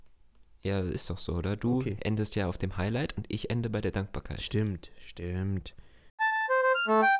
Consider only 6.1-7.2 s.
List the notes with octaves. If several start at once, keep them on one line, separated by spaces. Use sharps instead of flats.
A5
A5
C5
C5
F6
A3
G5